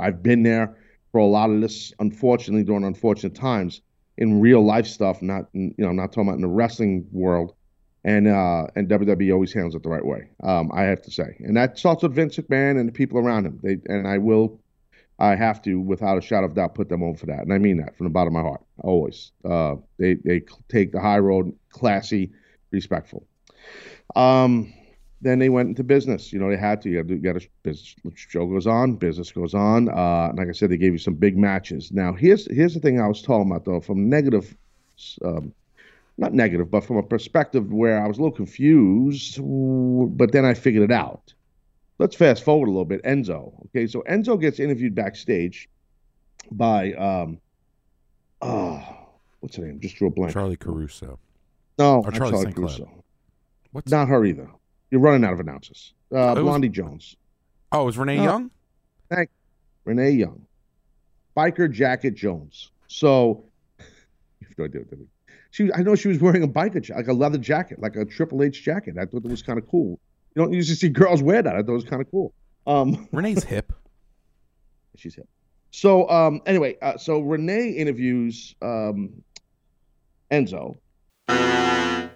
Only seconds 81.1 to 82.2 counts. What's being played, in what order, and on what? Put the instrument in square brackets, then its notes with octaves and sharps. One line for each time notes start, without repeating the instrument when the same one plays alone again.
[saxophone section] F2 B2